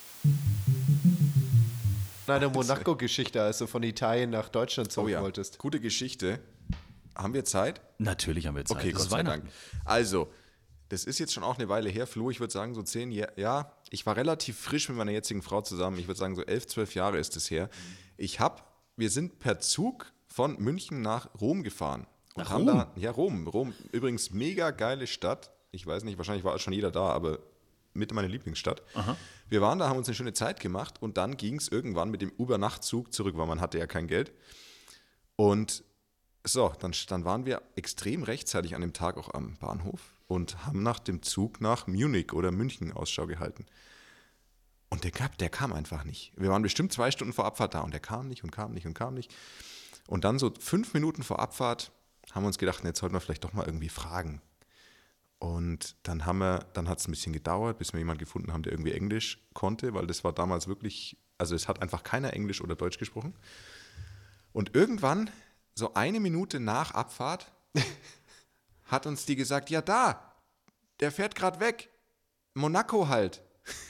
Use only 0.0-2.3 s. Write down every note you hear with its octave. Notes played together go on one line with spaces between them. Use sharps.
D3
G2
C3
D3
F3
D3
C3
A#2
G2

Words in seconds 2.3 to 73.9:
deine Monaco-Geschichte, als du von Italien nach Deutschland Oh zurück ja, wolltest. gute Geschichte. Haben wir Zeit? Natürlich haben wir Zeit. Okay, das Gott ist sei Weihnachten. Dank. Also, das ist jetzt schon auch eine Weile her. Flo, ich würde sagen, so zehn Jahre. Ja, ich war relativ frisch mit meiner jetzigen Frau zusammen. Ich würde sagen, so elf, zwölf Jahre ist es her. Ich habe, wir sind per Zug von München nach Rom gefahren. Und haben Rom? Da, ja, Rom. Rom, übrigens mega geile Stadt. Ich weiß nicht, wahrscheinlich war schon jeder da, aber mit meiner Lieblingsstadt. Wir waren da, haben uns eine schöne Zeit gemacht und dann ging es irgendwann mit dem Uber-Nachtzug zurück, weil man hatte ja kein Geld. Und so, dann, dann waren wir extrem rechtzeitig an dem Tag auch am Bahnhof und haben nach dem Zug nach Munich oder München Ausschau gehalten. Und der, gab, der kam einfach nicht. Wir waren bestimmt zwei Stunden vor Abfahrt da und der kam nicht und kam nicht und kam nicht. Und dann so fünf Minuten vor Abfahrt haben wir uns gedacht, jetzt sollten wir vielleicht doch mal irgendwie fragen. Und dann haben wir, dann hat es ein bisschen gedauert, bis wir jemanden gefunden haben, der irgendwie Englisch konnte, weil das war damals wirklich, also es hat einfach keiner Englisch oder Deutsch gesprochen. Und irgendwann, so eine Minute nach Abfahrt, hat uns die gesagt, ja da, der fährt gerade weg. Monaco halt.